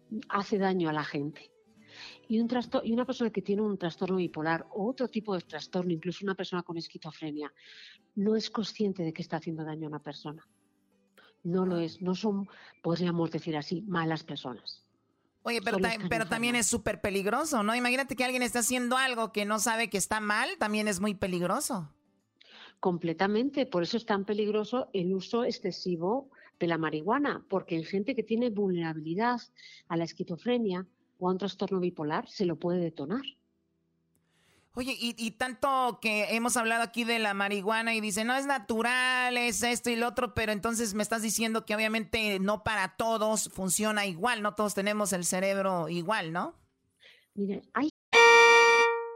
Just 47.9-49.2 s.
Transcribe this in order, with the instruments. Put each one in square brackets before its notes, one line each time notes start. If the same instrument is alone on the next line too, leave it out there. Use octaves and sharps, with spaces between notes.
[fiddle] A#4 D6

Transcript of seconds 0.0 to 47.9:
hace daño a la gente. Y, un y una persona que tiene un trastorno bipolar o otro tipo de trastorno, incluso una persona con esquizofrenia, no es consciente de que está haciendo daño a una persona. No lo es, no son, podríamos decir así, malas personas. Oye, pero, pero también es súper peligroso, ¿no? Imagínate que alguien está haciendo algo que no sabe que está mal, también es muy peligroso. Completamente, por eso es tan peligroso el uso excesivo de la marihuana, porque en gente que tiene vulnerabilidad a la esquizofrenia o a un trastorno bipolar se lo puede detonar. Oye, y, tanto que hemos hablado aquí de la marihuana y dice, no es natural, es esto y lo otro, pero entonces me estás diciendo que obviamente no para todos funciona igual, no todos tenemos el cerebro igual, ¿no? Mire, hay